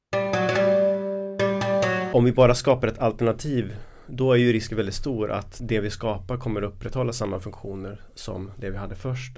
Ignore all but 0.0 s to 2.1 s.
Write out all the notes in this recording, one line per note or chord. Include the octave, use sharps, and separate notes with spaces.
G3
F#3
F#3
G3
G3
G3
F#3